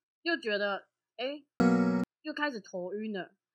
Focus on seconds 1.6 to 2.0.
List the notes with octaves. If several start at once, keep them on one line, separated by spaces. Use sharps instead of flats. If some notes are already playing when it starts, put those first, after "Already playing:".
Already playing: B2 F#3 A#3 C#4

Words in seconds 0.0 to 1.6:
又觉得，哎，